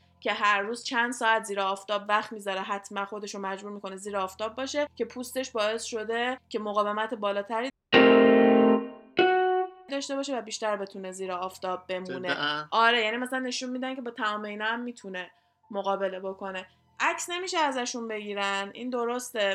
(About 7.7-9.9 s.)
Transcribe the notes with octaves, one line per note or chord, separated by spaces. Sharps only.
A3 C4 D#4 G4 A#4
F#4